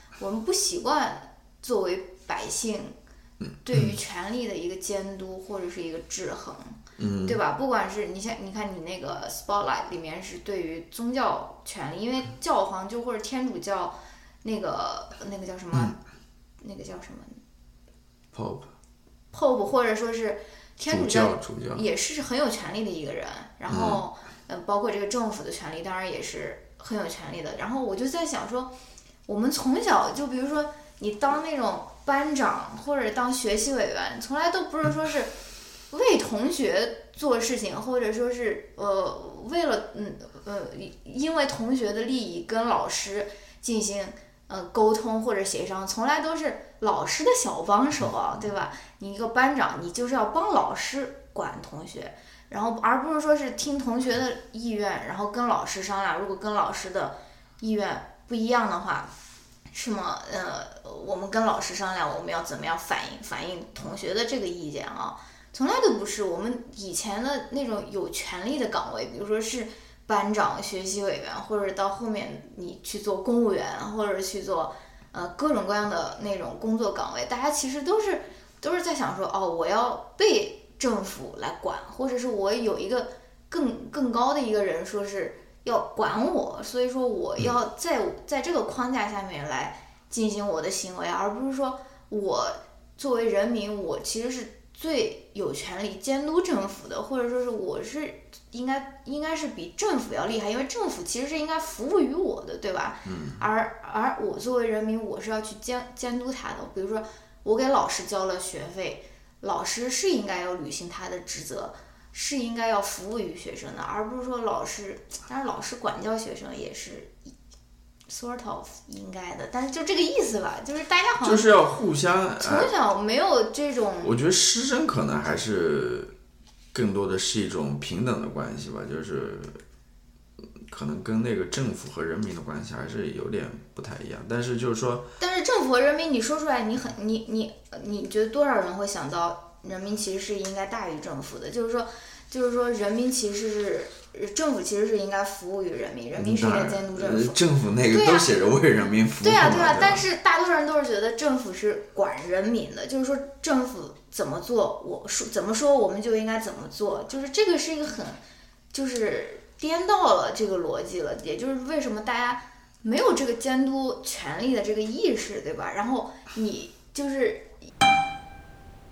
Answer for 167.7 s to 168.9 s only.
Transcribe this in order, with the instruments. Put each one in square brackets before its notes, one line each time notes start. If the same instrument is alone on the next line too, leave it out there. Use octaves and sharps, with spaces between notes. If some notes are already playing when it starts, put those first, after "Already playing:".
[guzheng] G5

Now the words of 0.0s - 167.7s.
我们不习惯作为百姓对于权力的一个监督或者是一个制衡。嗯对吧？不管是你像你看你那个 Spotlight 里面是对于宗教权利，因为教皇就或者天主教 那个那个叫什么，那个叫什么 Pope Pope 或者说是 天主主教主教，也是很有权利的一个人，然后呃，包括这个政府的权利，当然也是很有权利的。然后我就在想说，我们从小就比如说你当那种班长或者当学习委员，从来都不是说是为同学做事情，或者说是呃为了嗯呃因为同学的利益跟老师进行呃沟通或者协商，从来都是老师的小帮手啊，对吧？你一个班长，你就是要帮老师管同学，然后而不是说是听同学的意愿，然后跟老师商量。如果跟老师的意愿不一样的话，是吗？呃，我们跟老师商量，我们要怎么样反映反映同学的这个意见啊？从来都不是我们以前的那种有权利的岗位，比如说是班长、学习委员，或者到后面你去做公务员，或者去做呃各种各样的那种工作岗位，大家其实都是都是在想说，哦，我要被政府来管，或者是我有一个更更高的一个人说是要管我，所以说我要在在这个框架下面来进行我的行为，而不是说我作为人民，我其实是最有权利监督政府的，或者说是我是应该应该是比政府要厉害，因为政府其实是应该服务于我的，对吧？嗯。而而我作为人民，我是要去监监督他的。比如说，我给老师交了学费，老师是应该要履行他的职责，是应该要服务于学生的，而不是说老师，当然老师管教学生也是 sort of 应该的，但是就这个意思吧，就是大家好像就是要互相。从小没有这种。我觉得师生可能还是更多的是一种平等的关系吧，就是可能跟那个政府和人民的关系还是有点不太一样。但是就是说，但是政府和人民，你说出来，你很你你你觉得多少人会想到人民其实是应该大于政府的？就是说，就是说人民其实是。政府其实是应该服务于人民，人民是应该监督政府。政府那个都写着为人民服务。对啊，对啊，但是大多数人都是觉得政府是管人民的，就是说政府怎么做，我说怎么说，我们就应该怎么做，就是这个是一个很，就是颠倒了这个逻辑了，也就是为什么大家没有这个监督权利的这个意识，对吧？然后你就是。